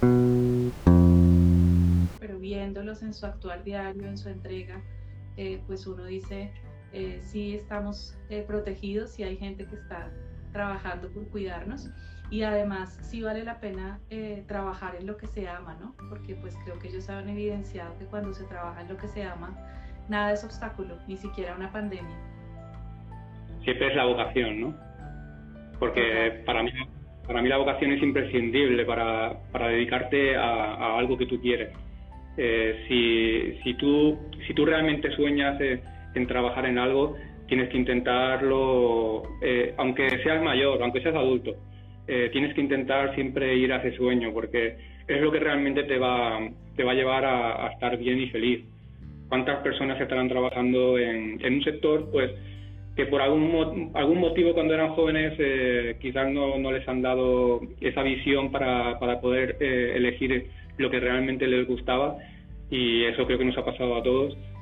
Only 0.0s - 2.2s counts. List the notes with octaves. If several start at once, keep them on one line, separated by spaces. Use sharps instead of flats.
B2
F2